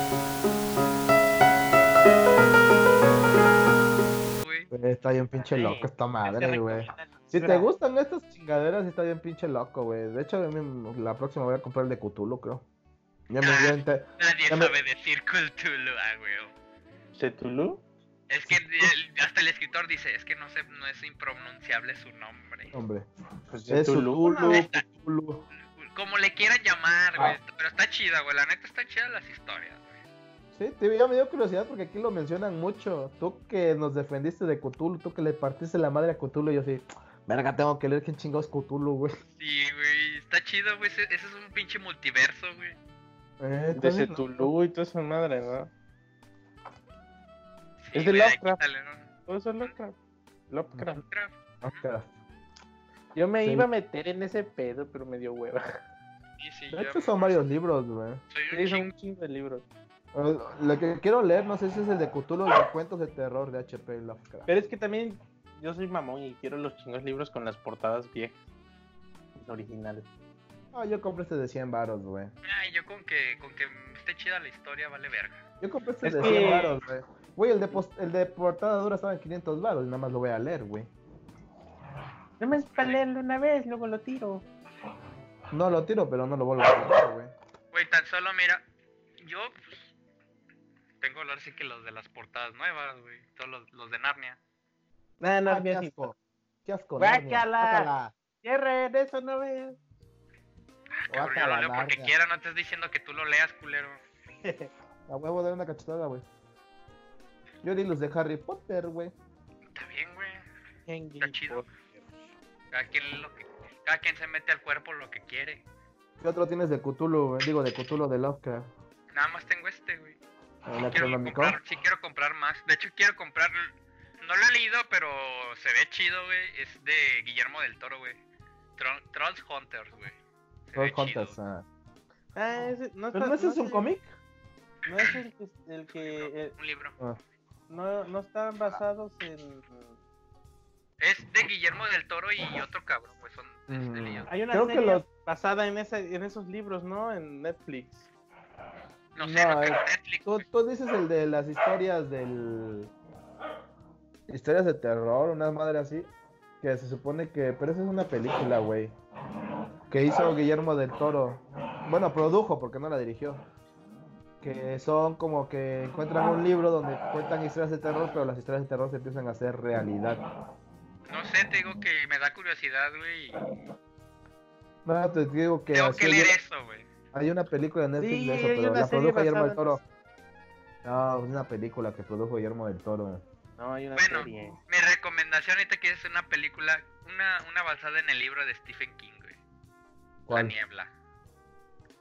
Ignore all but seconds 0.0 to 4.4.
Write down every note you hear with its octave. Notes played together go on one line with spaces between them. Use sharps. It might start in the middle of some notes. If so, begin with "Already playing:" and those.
Already playing: C#3 F#5
C#3
G#3
C#3
C#3 E5
C#3 F#5
C#3 E5
E5
G#3 D#5
B4
B2 A#4
A#4
G#3 A#4
B4
B2 C#5
A#4
G#3 G#4
A#4
B2 A#4
G#3